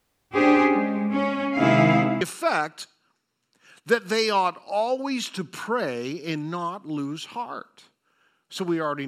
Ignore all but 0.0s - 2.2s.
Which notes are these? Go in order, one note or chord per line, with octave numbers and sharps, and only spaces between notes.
C#4 D4 G4 G#4 C5
G#3
C#4
C3 D#3 G#3 E4 G#4 F5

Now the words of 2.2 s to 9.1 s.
effect that they ought always to pray and not lose heart. So we already